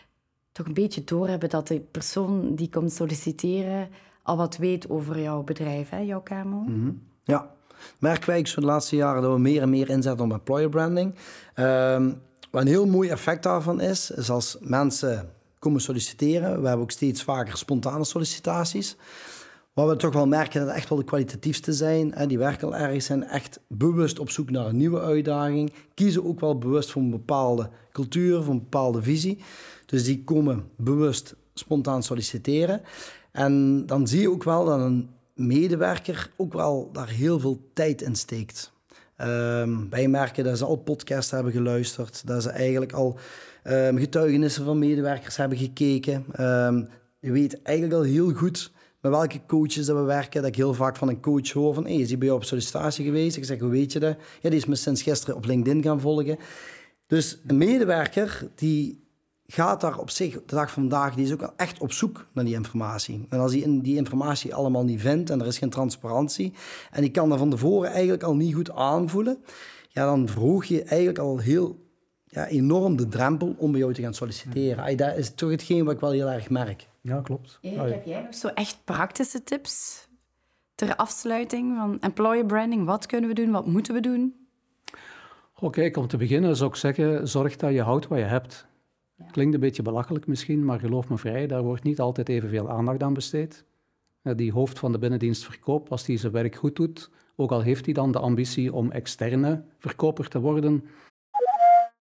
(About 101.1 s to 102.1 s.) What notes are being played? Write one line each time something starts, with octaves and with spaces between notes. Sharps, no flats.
G#5
B4
F#5
G#5
F5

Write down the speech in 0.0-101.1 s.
Toch een beetje doorhebben dat de persoon die komt solliciteren al wat weet over jouw bedrijf, hè, jouw KMO? Mhm. Ja, merken wij de laatste jaren dat we meer en meer inzetten op employer branding. Um, wat een heel mooi effect daarvan is, is als mensen komen solliciteren. We hebben ook steeds vaker spontane sollicitaties. Wat we toch wel merken dat echt wel de kwalitatiefste zijn. Hè, die werken al ergens, zijn echt bewust op zoek naar een nieuwe uitdaging. Kiezen ook wel bewust voor een bepaalde cultuur, voor een bepaalde visie. Dus die komen bewust spontaan solliciteren. En dan zie je ook wel dat een medewerker ook wel daar heel veel tijd in steekt. Um, wij merken dat ze al podcasts hebben geluisterd, dat ze eigenlijk al um, getuigenissen van medewerkers hebben gekeken. Um, je weet eigenlijk al heel goed met welke coaches dat we werken. Dat ik heel vaak van een coach hoor van, hey, is hij bij jou op sollicitatie geweest? Ik zeg, hoe weet je dat? Ja, die is me sinds gisteren op LinkedIn gaan volgen. Dus een medewerker die gaat daar op zich, de dag van vandaag, die is ook echt op zoek naar die informatie. En als hij die informatie allemaal niet vindt en er is geen transparantie en die kan dat van tevoren eigenlijk al niet goed aanvoelen, ja, dan verhoog je eigenlijk al heel ja, enorm de drempel om bij jou te gaan solliciteren. Dat is toch hetgeen wat ik wel heel erg merk. Ja, klopt. heb jij nog zo echt praktische tips ter afsluiting van employer branding? Wat kunnen we doen? Wat moeten we doen? Oké, om te beginnen zou ik zeggen, zorg dat je houdt wat je hebt. Klinkt een beetje belachelijk misschien, maar geloof me vrij, daar wordt niet altijd evenveel aandacht aan besteed. Die hoofd van de binnendienst verkoopt, als hij zijn werk goed doet, ook al heeft hij dan de ambitie om externe verkoper te worden,